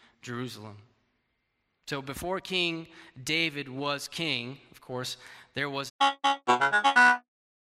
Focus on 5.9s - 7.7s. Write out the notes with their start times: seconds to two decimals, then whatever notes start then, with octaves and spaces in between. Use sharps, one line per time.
6.01 C#4
6.24 C#4
6.48 B2
6.61 C#3
6.72 G#3
6.84 C#4
6.96 B3